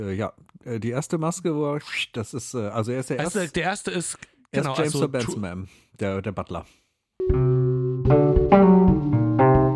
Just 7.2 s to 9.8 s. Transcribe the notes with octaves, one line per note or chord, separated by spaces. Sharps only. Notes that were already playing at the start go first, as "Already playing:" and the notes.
Already playing: F#4
D3
C3
C3 G4
D3 F#4
D3
G3 G4
F#3
D3 D#4
D4
A#2 D#4
C3
D#3